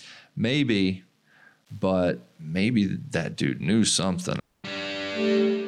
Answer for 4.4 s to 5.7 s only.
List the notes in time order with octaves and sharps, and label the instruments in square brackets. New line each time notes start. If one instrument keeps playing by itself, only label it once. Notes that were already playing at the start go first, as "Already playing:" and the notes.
[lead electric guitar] G3 D4
[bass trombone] A3 [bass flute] G4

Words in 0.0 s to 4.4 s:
maybe but maybe that dude knew something.